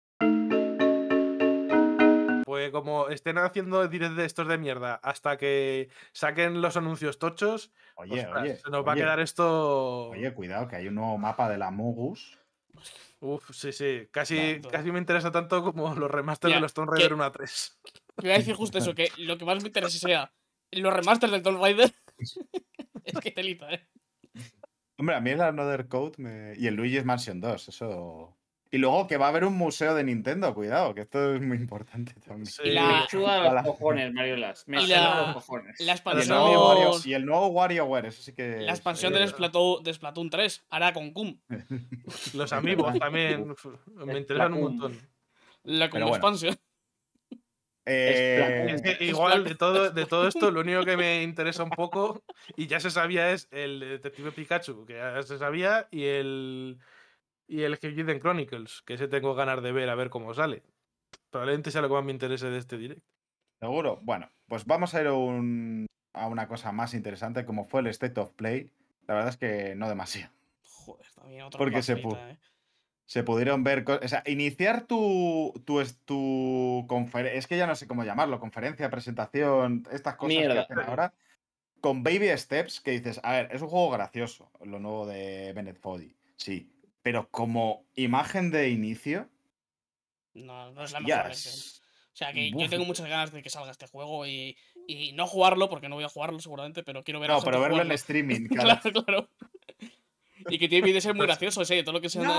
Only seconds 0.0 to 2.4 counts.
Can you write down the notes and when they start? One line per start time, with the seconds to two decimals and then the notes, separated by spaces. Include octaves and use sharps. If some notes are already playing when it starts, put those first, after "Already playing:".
0.21 A3 D#4 A4
0.50 C#4 F#4 A4 D#5
0.79 C#4 F#4 A4 D#5
1.10 C#4 F#4 A4 D#5
1.40 C#4 F#4 A4 D#5
1.69 B3 D#4 G#4 D#5
1.99 B3 D#4 G#4 D#5
2.28 B3